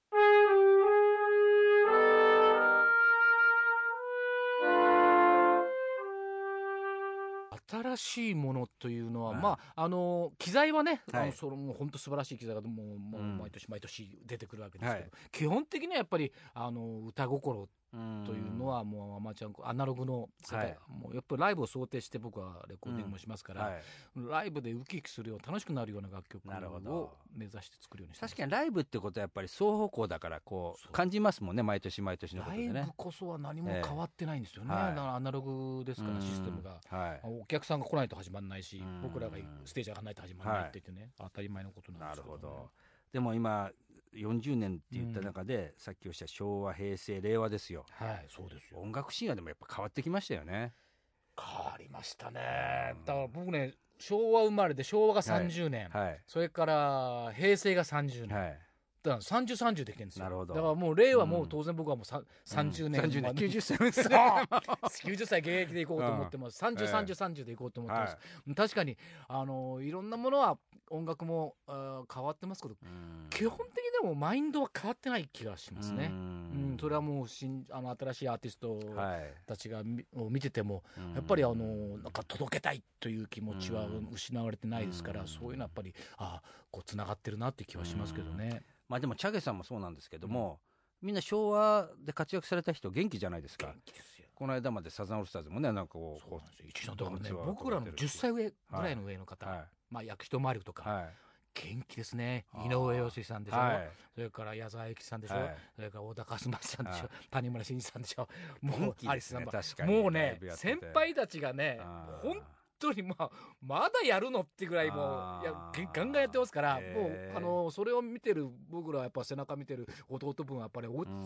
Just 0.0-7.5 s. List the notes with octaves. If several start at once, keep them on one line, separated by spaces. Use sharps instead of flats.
G#4
G4
G#4
G#4
G3 B3 D#4 A4
A#4
B4
A3 D4 F4
C5
G4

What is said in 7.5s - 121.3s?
新しいものというのは、はい。まああの機材はね、はい。あのそのもう本当素晴らしい機材がもうもううん。毎年毎年出てくるわけですけど、はい。基本的にはやっぱりあの歌心とというのはもうアマチュアアナログの世界、はい。もうやっぱりライブを想定して僕はレコーディングもしますから、はい、ライブでウキウキするような楽しくなるような楽曲を目指して作るようにし確かにライブってことはやっぱり双方向だからこそう。う感じますもんね毎年毎年のこライブとでねこそは何も変わってないんですよね、ええはい。だからアナログですからシステムが。お客さんが来ないと始まらないしうん。僕らがステージ上がらないと始まらないって言ってね、当たり前のことなんなですけど、ね、るほどでも今 40年って言った中で、さっきおっしゃった昭和平成令和ですよ。はいそうですよ。音楽シーンはでもやっぱ変わってきましたよね。変わりましたね。だから僕ね昭和生まれで昭和が30年、はい。それから平成が30年、はい だから3030できてるんですよ。なるほど。だからもう令和もううん当然僕はもうさ、30年。30年。まで90歳。目 そう。90歳現役でいこうと思ってます、うん。ええ303030でいこうと思ってます、は確かにあのいろんなものは 音楽も変わってますけどうん。基本的にでもマインドは変わってない気がしますね。ううん。ん、それはもう新あの新しいアーティストはいたちがみを見ててもうん。やっぱりあのなんか届けたいという気持ちはうん。失われてないですから、うん。そういうのはやっぱりああこうつながってるなって気はしますけどね。まあでもチャゲさんもそうなんですけども、みんな昭和で活躍された人元気じゃないですか。元気ですよ。この間までサザンオールスターズもねなんかこうそうなんですよ。一さんだからね僕らの10歳上ぐらいの上の方、はまあ役人回りとか、いはい。元気ですね。井上陽水さんでしょ、はい。それから矢沢永吉さんでしょ、はい。それから小田和正さんでしょ、はい。谷村新司さんでしょも元う気ですねアリスナンバー確かにもうね先輩たちがね本当にまあまだやるのってぐらいもうやげガンガンやってますからへもーうあのそれを見てる僕らはやっぱ背中見てる弟分はやっぱり追